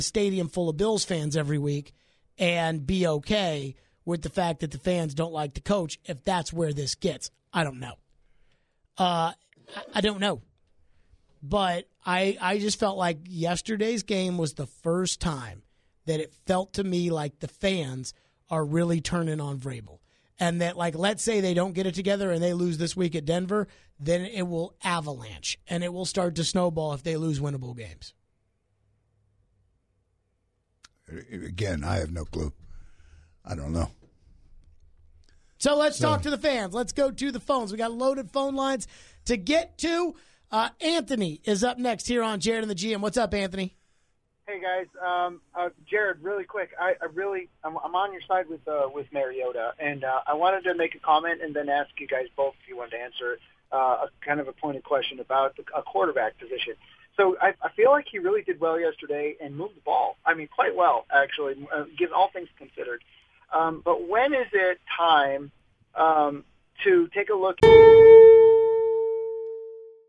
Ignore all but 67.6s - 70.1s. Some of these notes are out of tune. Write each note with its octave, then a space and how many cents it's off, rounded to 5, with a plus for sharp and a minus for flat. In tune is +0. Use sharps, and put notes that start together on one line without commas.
A4 +35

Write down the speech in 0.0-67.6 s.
a stadium full of Bills fans every week and be okay with the fact that the fans don't like the coach if that's where this gets? I don't know. Uh, I- don't know. But I, I just felt like yesterday's game was the first time that it felt to me like the fans are really turning on Vrabel. And that, like, let's say they don't get it together and they lose this week at Denver, then it will avalanche and it will start to snowball if they lose winnable games. Again, I have no clue. I don't know. So let's talk to the fans. Let's go to the phones. We got loaded phone lines to get to. Uh, Anthony is up next here on Jared and the GM. What's up, Anthony? Hey guys, um, uh, Jared, really quick. I, I really, I'm, I'm on your side with uh, with Mariota, and uh, I wanted to make a comment and then ask you guys both if you wanted to answer uh, a kind of a pointed question about the, a quarterback position. So I, I feel like he really did well yesterday and moved the ball. I mean, quite well actually, uh, given all things considered. Um, but when is it time um, to take a look